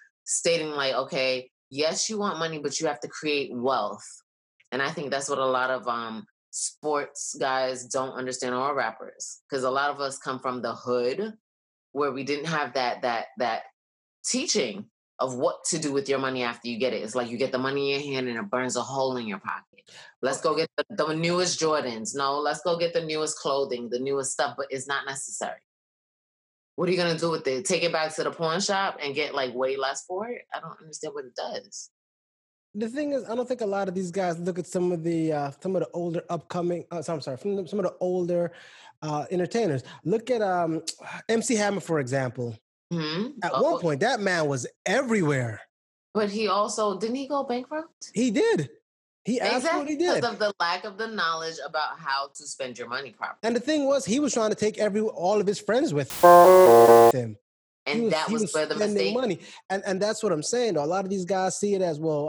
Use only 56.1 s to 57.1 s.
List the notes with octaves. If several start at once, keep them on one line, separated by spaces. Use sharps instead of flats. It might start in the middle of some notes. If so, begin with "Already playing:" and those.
F3
F#3
A#2
A#2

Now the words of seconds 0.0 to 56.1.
stating like, okay, yes, you want money, but you have to create wealth. And I think that's what a lot of um sports guys don't understand or rappers. Because a lot of us come from the hood where we didn't have that that that teaching of what to do with your money after you get it. It's like you get the money in your hand and it burns a hole in your pocket. Let's go get the, the newest Jordans. No, let's go get the newest clothing, the newest stuff, but it's not necessary. What are you gonna do with it? Take it back to the pawn shop and get like way less for it? I don't understand what it does. The thing is, I don't think a lot of these guys look at some of the uh, some of the older upcoming. Uh, I'm sorry, from the, some of the older uh, entertainers. Look at um, MC Hammer, for example. Mm-hmm. At one point, that man was everywhere. But he also didn't he go bankrupt? He did. He absolutely did because of the lack of the knowledge about how to spend your money properly. And the thing was, he was trying to take every all of his friends with